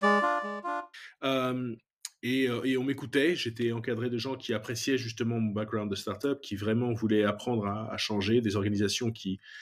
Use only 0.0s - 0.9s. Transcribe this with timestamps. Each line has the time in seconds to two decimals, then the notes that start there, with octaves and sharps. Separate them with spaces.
0.03 G#3 D5
0.22 D4 F4
0.43 G#3
0.64 D4 F4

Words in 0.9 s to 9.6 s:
Euh, et, euh, on m'écoutait. J'étais encadré de gens qui appréciaient justement mon background de startup, qui vraiment voulaient apprendre à, à changer, des organisations qui